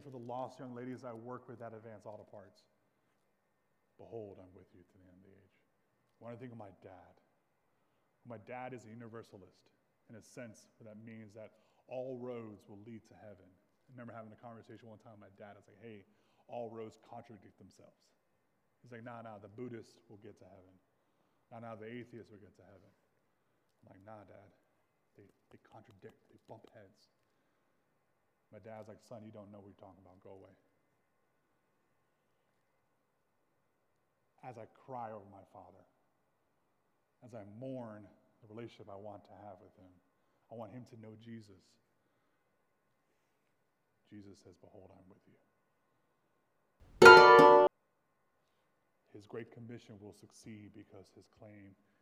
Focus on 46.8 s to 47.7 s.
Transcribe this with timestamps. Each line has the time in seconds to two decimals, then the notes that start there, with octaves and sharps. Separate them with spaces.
47.02 F#4 A4 A#4 D#5 B5 F6
47.17 D5
47.39 D4